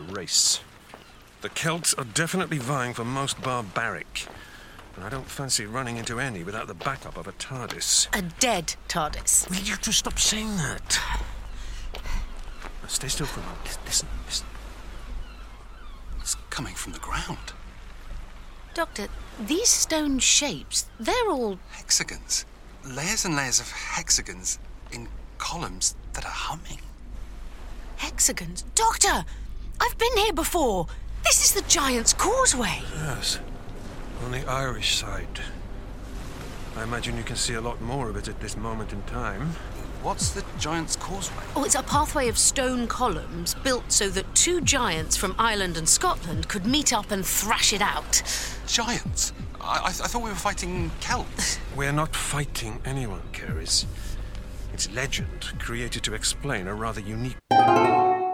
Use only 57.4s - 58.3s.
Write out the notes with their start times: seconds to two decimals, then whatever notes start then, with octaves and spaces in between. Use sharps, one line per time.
57.51 G5
57.59 G#4
57.68 F4
57.76 A4
57.84 F#4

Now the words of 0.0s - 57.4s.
race. The Celts are definitely vying for most barbaric, and I don't fancy running into any without the backup of a TARDIS. A dead TARDIS. Will you just stop saying that? Now stay still for a moment. Listen, listen. It's coming from the ground. Doctor, these stone shapes, they're all. Hexagons. Layers and layers of hexagons in columns that are humming. hexagons. Doctor! I've been here before! This is the Giant's Causeway! Yes, on the Irish side. I imagine you can see a lot more of it at this moment in time. What's the Giant's Causeway? Oh, it's a pathway of stone columns built so that two giants from Ireland and Scotland could meet up and thrash it out. Giants? I, I, I thought we were fighting Celts. We're not fighting anyone, C'rizz. It's legend created to explain a rather unique